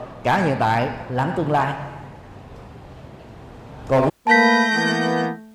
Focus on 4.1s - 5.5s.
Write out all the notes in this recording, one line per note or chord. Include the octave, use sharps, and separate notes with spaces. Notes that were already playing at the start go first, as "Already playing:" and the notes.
A3 A#3 B4 A5 G6 A#6 B6
E3 A#3 B3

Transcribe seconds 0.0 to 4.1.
cả hiện tại lẫn tương lai còn